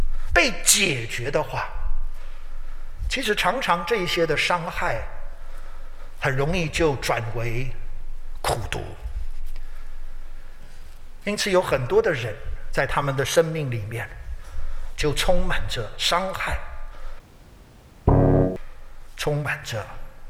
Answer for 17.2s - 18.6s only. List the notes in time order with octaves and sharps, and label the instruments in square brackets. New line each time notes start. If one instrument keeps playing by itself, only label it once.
[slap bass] D1 [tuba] F#2